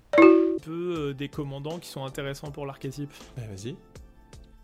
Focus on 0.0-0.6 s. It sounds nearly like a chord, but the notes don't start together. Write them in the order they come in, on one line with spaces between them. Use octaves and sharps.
D5 E4 F#4